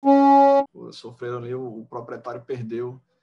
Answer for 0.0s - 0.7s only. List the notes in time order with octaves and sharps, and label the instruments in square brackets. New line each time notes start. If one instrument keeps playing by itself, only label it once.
[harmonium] C#4